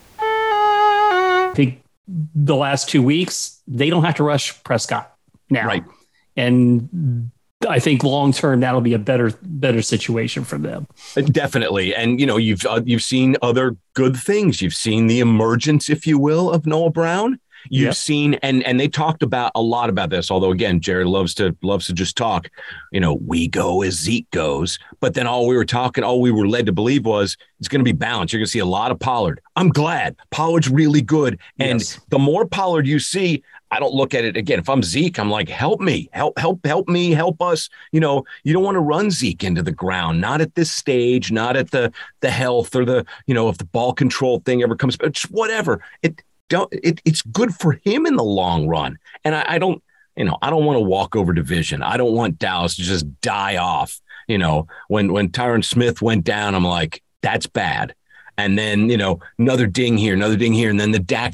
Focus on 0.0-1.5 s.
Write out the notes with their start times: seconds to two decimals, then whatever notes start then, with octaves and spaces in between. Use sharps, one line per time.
0.20 A4
0.51 G#4
1.11 F#4